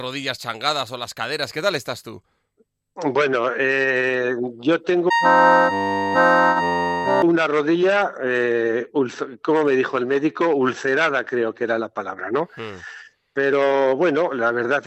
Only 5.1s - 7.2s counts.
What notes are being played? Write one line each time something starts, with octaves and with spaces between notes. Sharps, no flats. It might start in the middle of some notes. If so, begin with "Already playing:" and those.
Already playing: A#5
F3 C4 D#4
G2
F3 C4 D#4
F2
C3 G3 D4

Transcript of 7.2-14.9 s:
una rodilla, como me dijo el médico, ulcerada creo que era la palabra, ¿no? Hmm. Pero bueno, la verdad